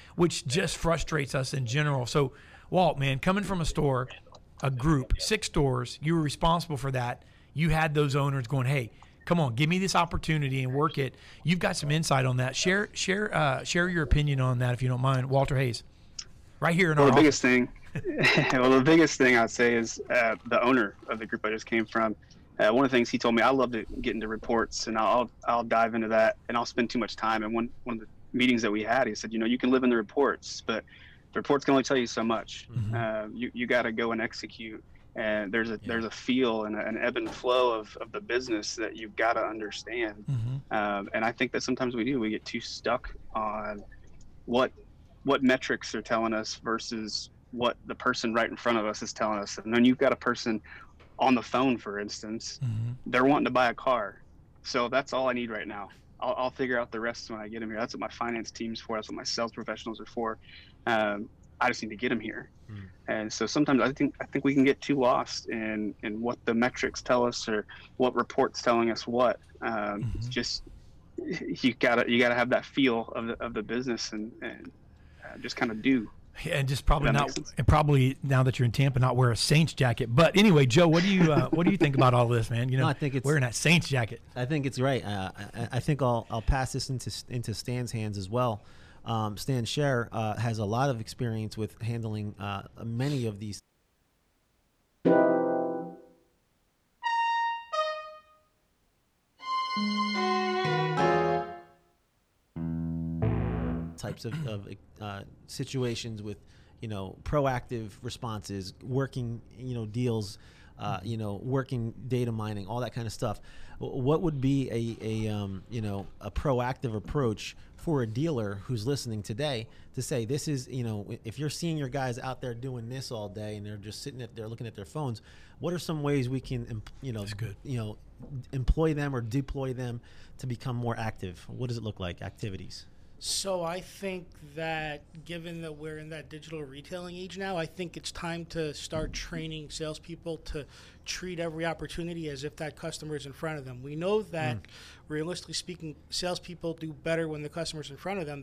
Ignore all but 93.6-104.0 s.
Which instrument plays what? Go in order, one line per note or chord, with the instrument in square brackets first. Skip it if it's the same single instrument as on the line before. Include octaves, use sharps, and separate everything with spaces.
[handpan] F3 C4 D#4 E4 G4 B4
[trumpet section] A#5
D#5
[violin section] C6 F#6 C7
[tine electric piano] G#3
[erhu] F#4
[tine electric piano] D#3 [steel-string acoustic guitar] B4
[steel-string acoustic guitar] E2 G#3 F4 [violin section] C#5 F5 [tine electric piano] G#5 E6 G6
[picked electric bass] E2
[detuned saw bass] B1 [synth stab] A2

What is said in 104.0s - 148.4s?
types of, of uh, situations with, you know, proactive responses, working, you know, deals, uh, you know, working data mining, all that kind of stuff. What would be a, a um, you know, a proactive approach for a dealer who's listening today to say this is you know if you're seeing your guys out there doing this all day and they're just sitting at they're looking at their phones what are some ways we can you know you know employ them or deploy them to become more active? What does it look like activities so I think that given that we're in that digital retailing age now, I think it's time to start training salespeople to treat every opportunity as if that customer is in front of them. We know that, mm. realistically speaking, salespeople do better when the customer's in front of them.